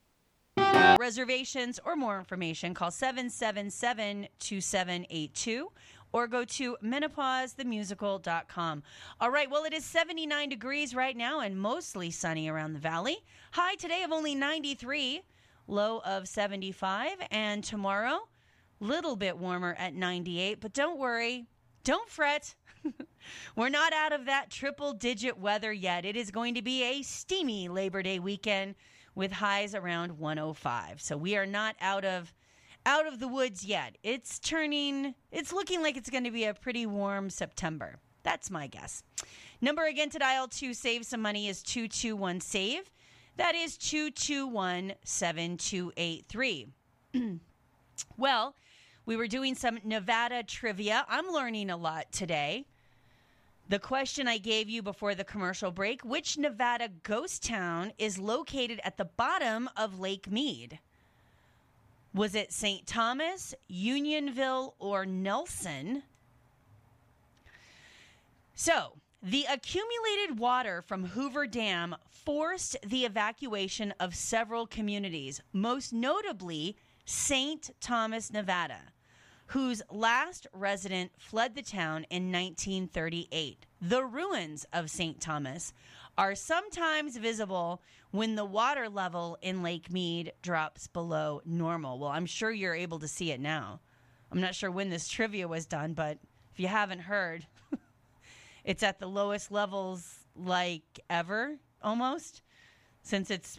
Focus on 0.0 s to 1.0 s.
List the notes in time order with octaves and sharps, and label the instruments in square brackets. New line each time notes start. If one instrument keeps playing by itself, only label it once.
[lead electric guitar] G4
[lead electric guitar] C#4 F#4 [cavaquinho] G5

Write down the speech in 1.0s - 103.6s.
reservations or more information, call 777 2782 or go to menopausethemusical.com. All right, well, it is 79 degrees right now and mostly sunny around the valley. High today of only 93, low of 75, and tomorrow, little bit warmer at 98. But don't worry, don't fret. We're not out of that triple digit weather yet. It is going to be a steamy Labor Day weekend with highs around 105. So we are not out of out of the woods yet. It's turning it's looking like it's going to be a pretty warm September. That's my guess. Number again to dial to save some money is 221 save. That is 221 7283. Well, we were doing some Nevada trivia. I'm learning a lot today. The question I gave you before the commercial break which Nevada ghost town is located at the bottom of Lake Mead? Was it St. Thomas, Unionville, or Nelson? So, the accumulated water from Hoover Dam forced the evacuation of several communities, most notably St. Thomas, Nevada, whose last resident fled the town in 1938. The ruins of St. Thomas are sometimes visible when the water level in Lake Mead drops below normal. Well, I'm sure you're able to see it now. I'm not sure when this trivia was done, but if you haven't heard, it's at the lowest levels like ever almost since it's